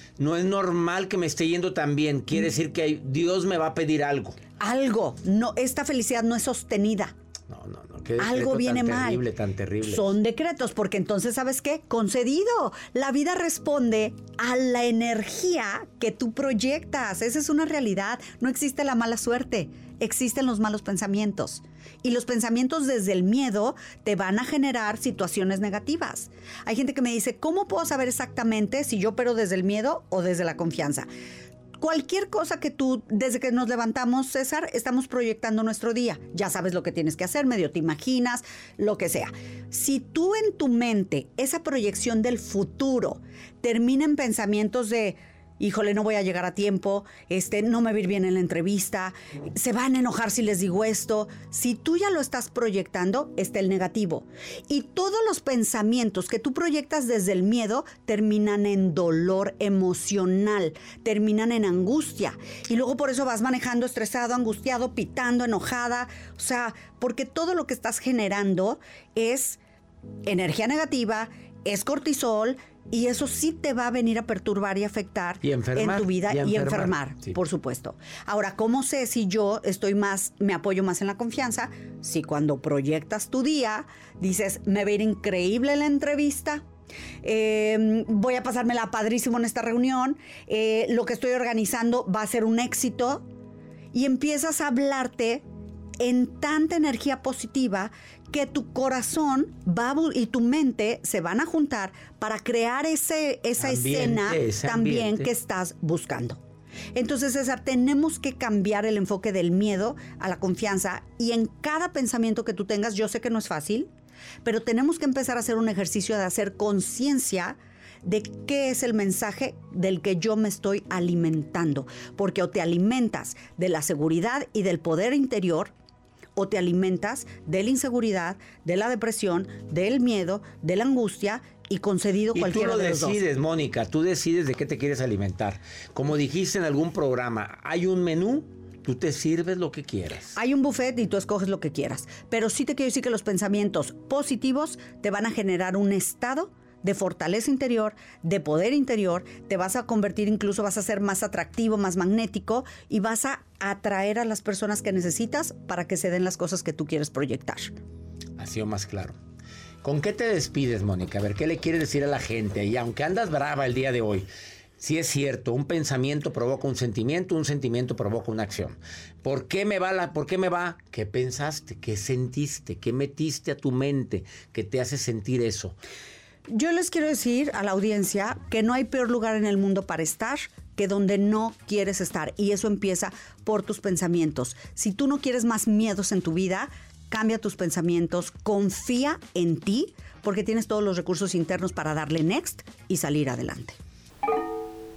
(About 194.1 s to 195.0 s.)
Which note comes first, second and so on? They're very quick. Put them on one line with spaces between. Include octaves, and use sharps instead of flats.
G#5 A4 F#5 E4